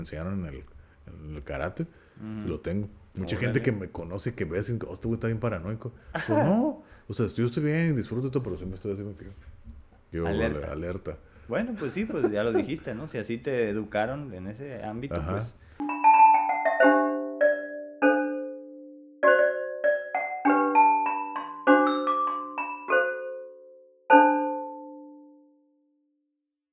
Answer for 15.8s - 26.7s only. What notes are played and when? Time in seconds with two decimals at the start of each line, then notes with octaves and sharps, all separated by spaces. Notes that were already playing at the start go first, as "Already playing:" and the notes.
Already playing: D4
15.89 B5
16.04 A5
16.14 B5
16.19 A5
16.34 G5
16.49 F#5
16.65 E5
16.80 D4 G4 C5 E5
17.41 D5
18.02 D4 A4 C5
19.23 F#4 C5 D5
19.39 D5
19.84 D5
20.15 F#5
20.45 D4 G4 B4 G5
20.75 A5
21.06 B5
21.36 C6
21.67 D4 F#4 C5 D6
21.87 E6
22.07 D6
22.27 C6
22.58 B5
22.88 F#4 A4 C5
24.10 D4 A4 C5 A5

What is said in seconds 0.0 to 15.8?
enseñaron en el, en el karate, Ujú. se lo tengo. Mucha Órale. gente que me conoce, que ve así, oh, este güey está bien paranoico. Pues no, o sea, yo estoy bien, disfruto todo, pero siempre estoy así como que... Yo, Alerta. alerta. Bueno, pues sí, pues ya lo dijiste, ¿no? Si así te educaron en ese ámbito, Ajá. pues